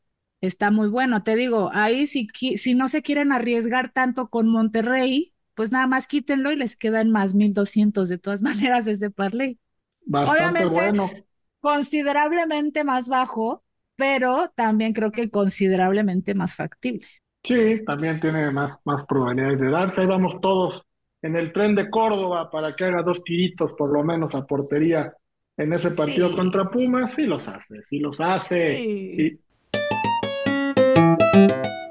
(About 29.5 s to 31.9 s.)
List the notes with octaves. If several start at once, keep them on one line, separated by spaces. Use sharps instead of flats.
D5
A5
A#5
C#5
C#4
C4
E3
E5
G3
C3
F#5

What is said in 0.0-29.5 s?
está muy bueno. Te digo, ahí si, si no se quieren arriesgar tanto con Monterrey, pues nada más quítenlo y les quedan más 1200 de todas maneras ese parlay. Bastante bueno. considerablemente más bajo, pero también creo que considerablemente más factible. Sí, también tiene más, más probabilidades de darse. Ahí vamos todos en el tren de Córdoba para que haga dos tiritos por lo menos a portería en ese partido contra Pumas. Sí los hace, sí los hace.